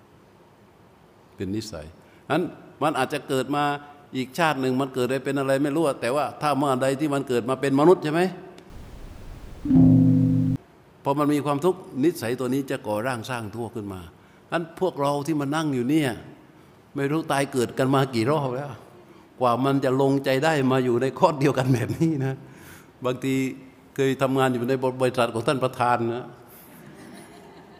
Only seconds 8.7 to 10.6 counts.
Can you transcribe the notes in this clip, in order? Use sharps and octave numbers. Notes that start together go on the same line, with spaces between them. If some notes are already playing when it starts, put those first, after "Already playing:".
D4
C4
E3
B2
A#2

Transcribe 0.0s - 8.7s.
เป็นนิสัยนั้นมันอาจจะเกิดมาอีกชาติหนึ่งมันเกิดได้เป็นอะไรไม่รู้แต่ว่าถ้าเมื่อใดที่มันเกิดมาเป็นมนุษย์ใช่ไหม